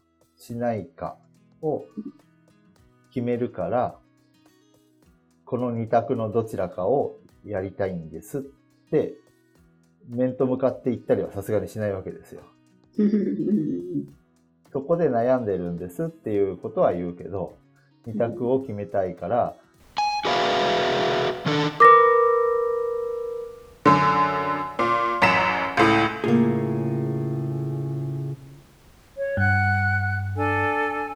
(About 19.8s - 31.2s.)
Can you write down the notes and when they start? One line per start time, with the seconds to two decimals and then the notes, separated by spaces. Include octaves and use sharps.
19.98 G#5
20.25 F#4 G#4 B4 D5 E5 F5
21.46 D#3 D4 A4
21.80 A#4 B4 D6 A#6
23.86 F#2 D3
24.79 A#2
25.22 A1 F#2 A#5 B6 E7
25.77 C#2 A2
26.24 A2 C#3 A#3 F4 G#4
29.17 C#5
29.37 G2 F#5 F#6
30.36 D4 A4 G#5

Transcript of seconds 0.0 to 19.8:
しないかを決めるから、この二択のどちらかをやりたいんですって、面と向かって言ったりはさすがにしないわけですよ。うんそこで悩んでるんですっていうことは言うけど、二択を決めたいから、